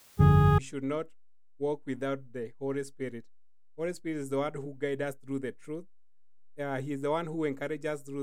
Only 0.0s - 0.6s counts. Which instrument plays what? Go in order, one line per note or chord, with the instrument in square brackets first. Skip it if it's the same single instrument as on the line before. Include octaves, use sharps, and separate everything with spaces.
[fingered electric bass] G1 F2 D3 [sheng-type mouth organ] G#4